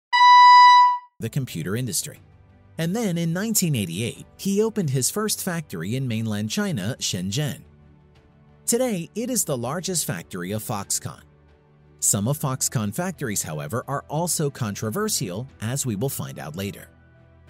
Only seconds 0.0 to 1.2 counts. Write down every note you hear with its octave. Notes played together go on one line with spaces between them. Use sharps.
B5